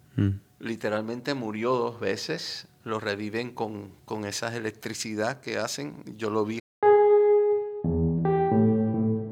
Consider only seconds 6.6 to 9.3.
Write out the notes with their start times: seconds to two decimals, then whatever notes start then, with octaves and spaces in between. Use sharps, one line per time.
6.83 G#4
7.84 E2
8.25 G4
8.52 A2
8.94 A2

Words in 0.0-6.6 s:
Mm. Literalmente murió dos veces, lo reviven con, con esa electricidad que hacen, yo lo vi